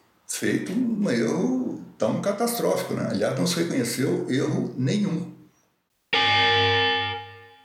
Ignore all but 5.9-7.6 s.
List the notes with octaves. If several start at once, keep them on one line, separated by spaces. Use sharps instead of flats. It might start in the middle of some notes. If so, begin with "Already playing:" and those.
A#4 G#5